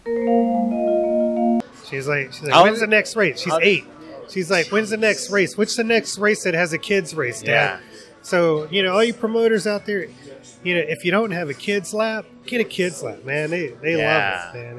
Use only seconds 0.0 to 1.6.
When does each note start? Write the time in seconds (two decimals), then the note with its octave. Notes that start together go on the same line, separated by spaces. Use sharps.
0.06 A#3 A#4
0.16 C5
0.22 A#3
0.27 F5
0.39 G#3
0.55 G#3
0.71 F4 D#5
0.87 F4
1.04 A#3
1.20 F4
1.37 A#3 F5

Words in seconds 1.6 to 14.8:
She's like she's like when's the next race? She's how- eight. She's like when's the next race? What's the next race that has a kids race, Dad? Yeah. So you know all you promoters out there, you know if you don't have a kids lap, get a kids lap, man. They they Yeah. love it, man.